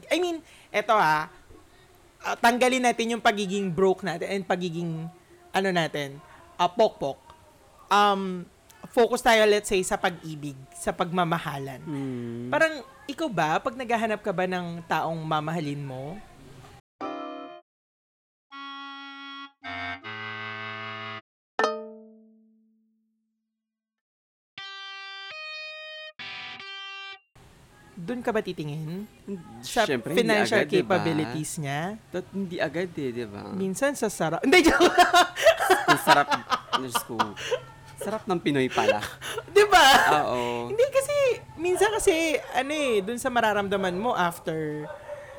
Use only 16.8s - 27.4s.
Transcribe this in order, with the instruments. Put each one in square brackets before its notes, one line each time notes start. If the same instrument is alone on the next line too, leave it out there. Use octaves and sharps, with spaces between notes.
[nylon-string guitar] C#4 D#4 B4 [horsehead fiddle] F4 D#5 [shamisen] G4 [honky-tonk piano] D6 E6
[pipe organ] C#4 C#6
F#2 C4 F5 F#5 G6
A2 A3 G#4
[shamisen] A3 D#5
[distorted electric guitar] G4
D#5
B3 G4
G4